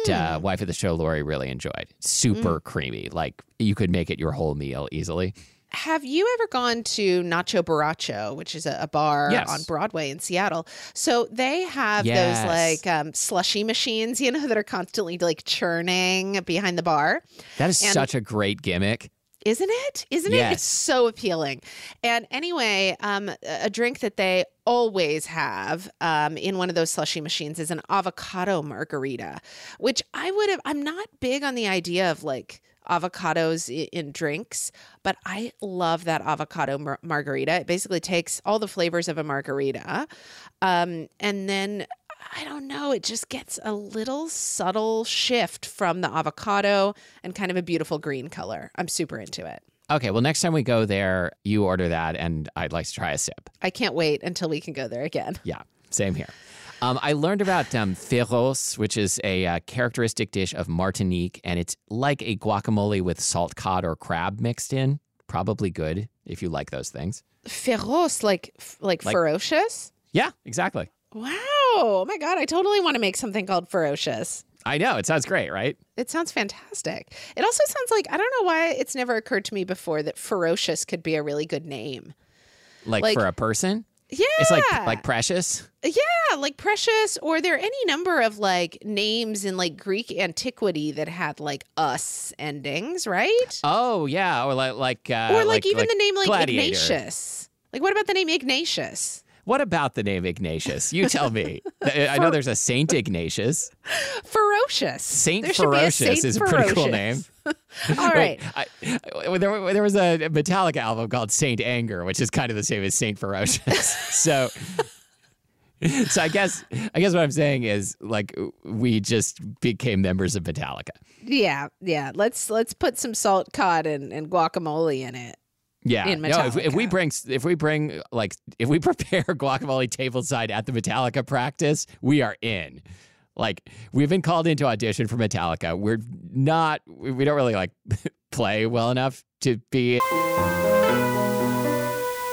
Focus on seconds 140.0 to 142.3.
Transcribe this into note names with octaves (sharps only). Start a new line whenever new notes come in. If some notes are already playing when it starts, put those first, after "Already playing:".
Already playing: C5
E3
F2
G#3
A4
B2 B4
G#3
B2
D4